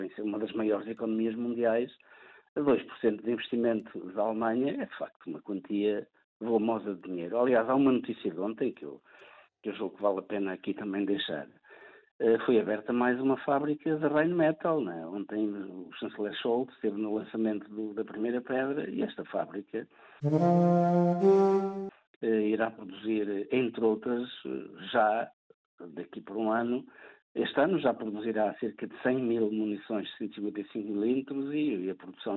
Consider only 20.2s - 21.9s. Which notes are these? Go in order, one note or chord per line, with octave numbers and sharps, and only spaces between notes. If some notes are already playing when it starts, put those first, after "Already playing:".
D3
D#3
F3
G3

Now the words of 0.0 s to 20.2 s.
uma das maiores economias mundiais, 2% de investimento da Alemanha é de facto uma quantia volumosa de dinheiro. Aliás, há uma notícia de ontem que eu, que eu julgo que vale a pena aqui também deixar. Uh, foi aberta mais uma fábrica de Rheinmetall. Né? Ontem o chanceler Scholz esteve no lançamento do, da primeira pedra e esta fábrica